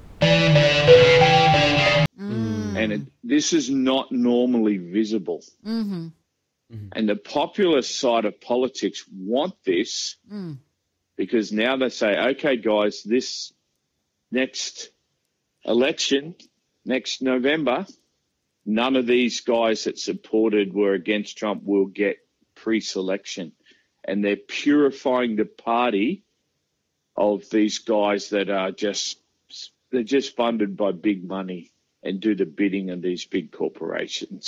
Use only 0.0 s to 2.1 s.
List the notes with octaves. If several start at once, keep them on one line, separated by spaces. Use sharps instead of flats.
E3 D5
D3 D5
C#3 B4
B2
C#3
E3 G5
D3 D5
C#3
D5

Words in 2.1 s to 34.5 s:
Mm. And it, this is not normally visible. Mm-hmm. And the populist side of politics want this because now they say, okay, guys, this next election, next November, none of these guys that supported were against Trump will get pre-selection. And they're purifying the party of these guys that are just, they're just funded by big money and do the bidding of these big corporations.